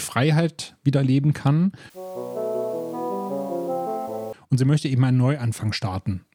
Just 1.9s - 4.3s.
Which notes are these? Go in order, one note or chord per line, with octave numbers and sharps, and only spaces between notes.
F#3
B2
A3
B2
E3
B3
G3
C#3
F3
C4
A3
A2